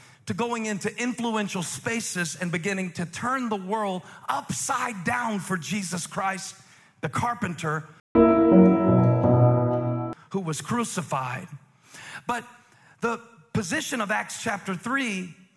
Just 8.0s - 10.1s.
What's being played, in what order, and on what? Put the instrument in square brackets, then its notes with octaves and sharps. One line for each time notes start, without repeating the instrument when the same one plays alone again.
[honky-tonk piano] A#3 [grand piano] E4
[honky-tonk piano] F#3
B2
B2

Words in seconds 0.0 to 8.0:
to going into influential spaces and beginning to turn the world upside down for Jesus Christ, the carpenter